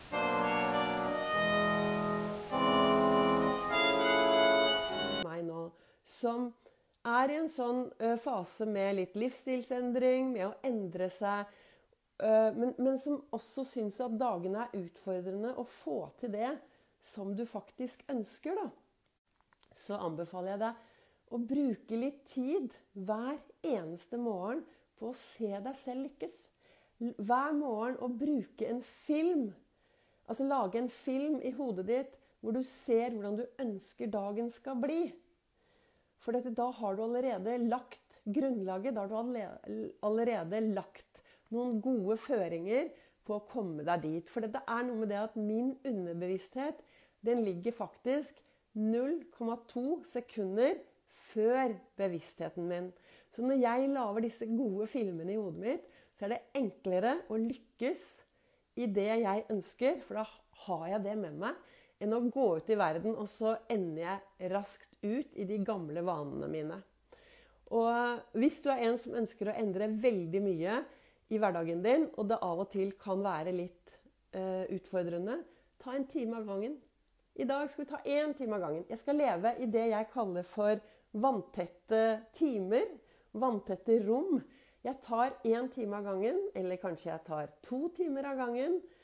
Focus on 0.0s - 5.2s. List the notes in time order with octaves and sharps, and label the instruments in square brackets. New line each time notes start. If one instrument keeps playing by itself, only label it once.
[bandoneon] B2 F#3 A#3 D4 [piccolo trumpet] C5
[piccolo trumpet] C#5
D5
D#5
[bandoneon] E2 B2 G#3
[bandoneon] E2 C#3 E3 G#3 C4 [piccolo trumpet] D5
[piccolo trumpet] D5
D#5
[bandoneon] F3 A3 C#4 E4 G#4 [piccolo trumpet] F5
[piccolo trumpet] F#5
F#5
[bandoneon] G2 D#3 G#3 C#4 F#4 [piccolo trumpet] F#5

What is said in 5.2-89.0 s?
meg nå, som er i en sånn fase med litt livsstilsendring, med å endre seg, men, men som også syns at dagene er utfordrende å få til det som du faktisk ønsker, da, så anbefaler jeg deg å bruke litt tid hver eneste morgen på å se deg selv lykkes. Hver morgen å bruke en film. Altså lage en film i hodet ditt hvor du ser hvordan du ønsker dagen skal bli. For dette, da har du allerede lagt grunnlaget. Da har du allerede lagt noen gode føringer på å komme deg dit. For det er noe med det at min underbevissthet den ligger faktisk 0,2 sekunder før bevisstheten min. Så når jeg lager disse gode filmene i hodet mitt, så er det enklere å lykkes i det jeg ønsker, for da har jeg det med meg, enn å gå ut i verden, og så ender jeg raskt ut i de gamle vanene mine. Og hvis du er en som ønsker å endre veldig mye, i hverdagen din, og det av og til kan være litt uh, utfordrende, ta en time av gangen. I dag skal vi ta én time av gangen. Jeg skal leve i det jeg kaller for vanntette timer. Vanntette rom. Jeg tar én time av gangen, eller kanskje jeg tar to timer av gangen.